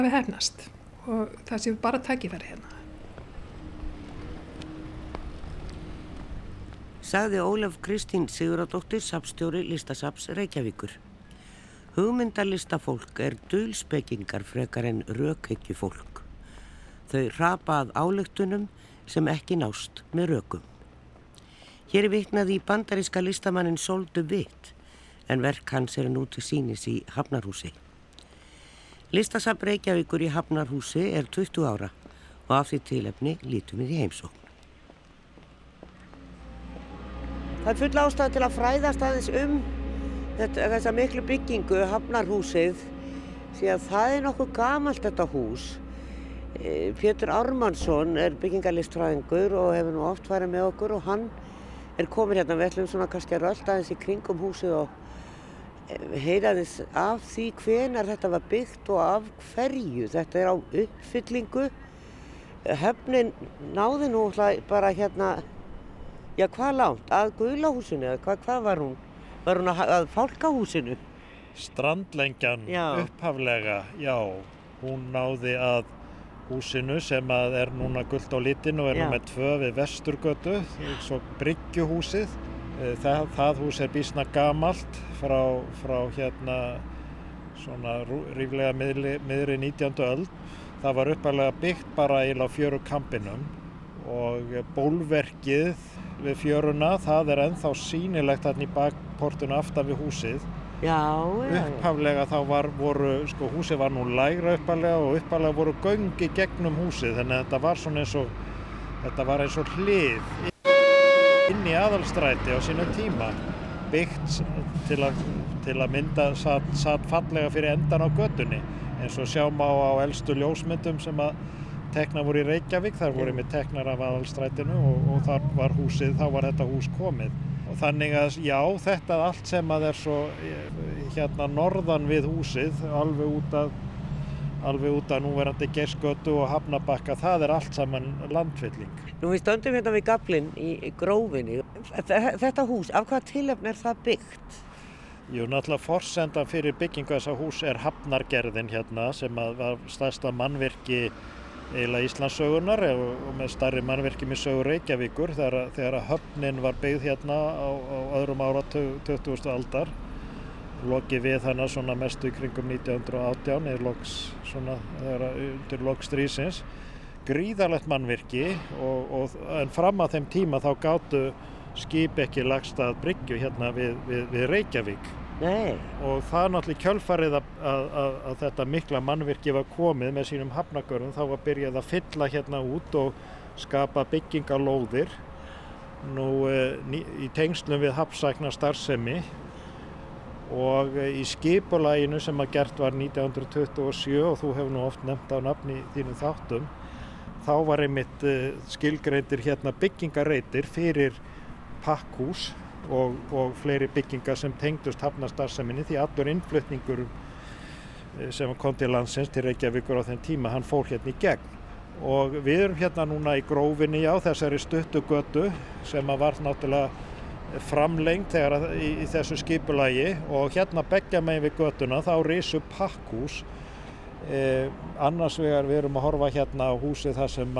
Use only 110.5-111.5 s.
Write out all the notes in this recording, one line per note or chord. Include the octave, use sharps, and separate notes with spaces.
C#5